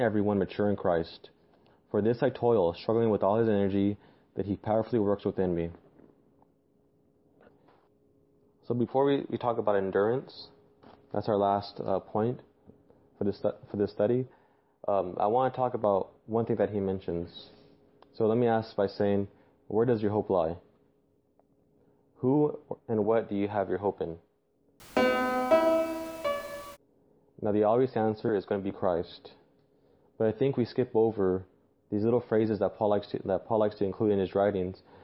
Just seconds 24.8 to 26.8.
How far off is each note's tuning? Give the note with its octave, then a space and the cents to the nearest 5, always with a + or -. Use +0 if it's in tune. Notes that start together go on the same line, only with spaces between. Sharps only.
B3 +45
E4 -25
D5 -45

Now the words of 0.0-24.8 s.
everyone mature in Christ. For this I toil, struggling with all his energy, that he powerfully works within me. So before we, we talk about endurance, that's our last uh, point for this for this study. Um, I want to talk about one thing that he mentions. So let me ask by saying, where does your hope lie? Who and what do you have your hope in?